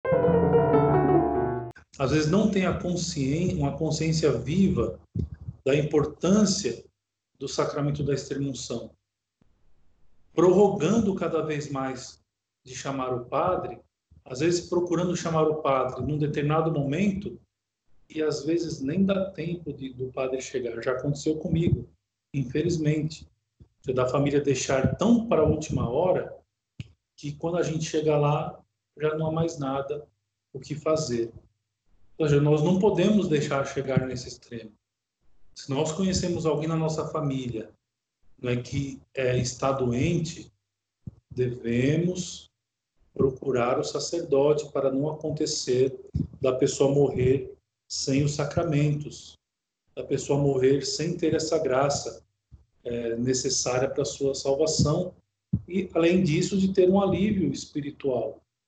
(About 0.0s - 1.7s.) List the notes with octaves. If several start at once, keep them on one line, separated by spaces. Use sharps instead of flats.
C5
F1 B4
F2 B4
A#4
D3
F1 A#4
A#4
D3 A4
D2
F#4
D3 F#4
F4
D2
B2